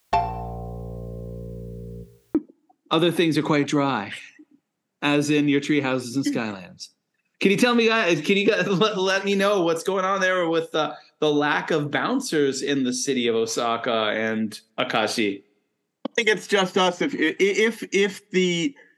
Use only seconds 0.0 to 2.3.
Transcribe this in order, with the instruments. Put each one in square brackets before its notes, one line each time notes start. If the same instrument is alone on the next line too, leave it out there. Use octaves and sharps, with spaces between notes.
[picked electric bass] A#1 [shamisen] F5 G5 A5